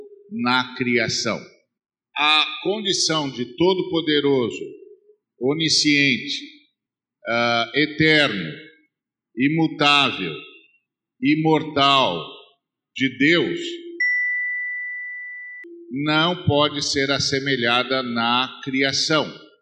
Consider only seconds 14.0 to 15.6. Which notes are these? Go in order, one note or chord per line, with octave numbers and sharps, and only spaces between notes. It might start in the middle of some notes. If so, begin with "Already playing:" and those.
Already playing: B6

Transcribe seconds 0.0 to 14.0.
na criação. A condição de todo-poderoso, onisciente, uh, eterno, imutável, imortal, de Deus